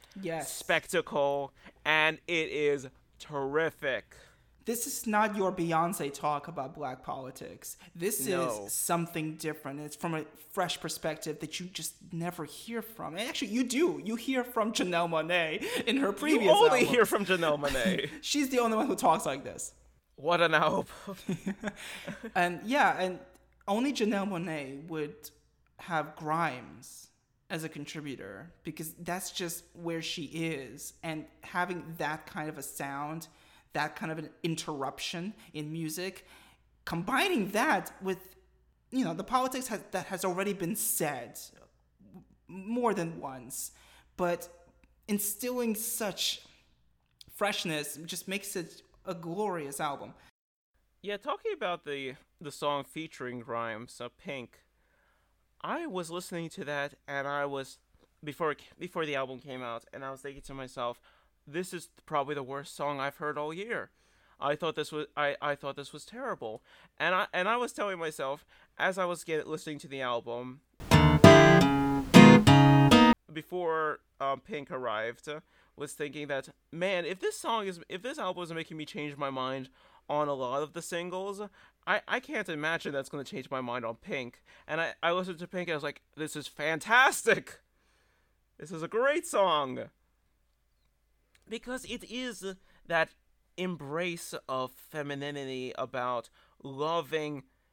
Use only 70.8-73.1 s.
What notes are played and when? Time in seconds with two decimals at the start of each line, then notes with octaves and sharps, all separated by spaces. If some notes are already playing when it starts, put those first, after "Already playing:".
70.91 D#2 D3
71.24 D3 F3 D4 E4 G4
71.61 C#3
72.14 B2 D#3 G#3 B3 F4
72.47 C#3 D#4
72.91 A#3 B3 D#4